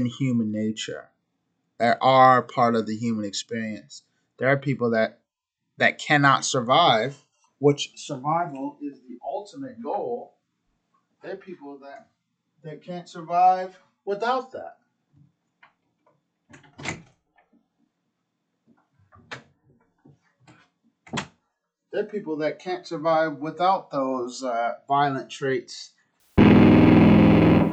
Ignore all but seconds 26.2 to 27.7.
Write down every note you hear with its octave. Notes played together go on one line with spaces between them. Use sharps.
E1 G#2 B2